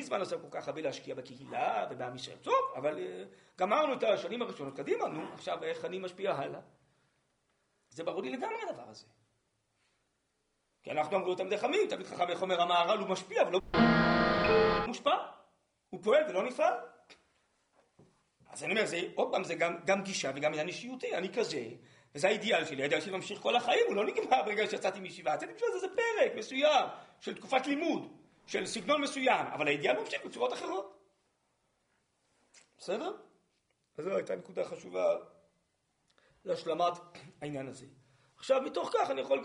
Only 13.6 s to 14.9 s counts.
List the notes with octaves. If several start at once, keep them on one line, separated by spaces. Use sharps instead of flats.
E3 F3 G#3 A#3
A4 D#7